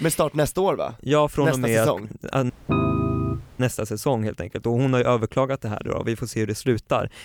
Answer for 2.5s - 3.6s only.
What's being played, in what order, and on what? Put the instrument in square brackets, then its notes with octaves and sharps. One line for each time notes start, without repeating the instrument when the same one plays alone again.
[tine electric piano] D#2 G#2 C3 E4 D#6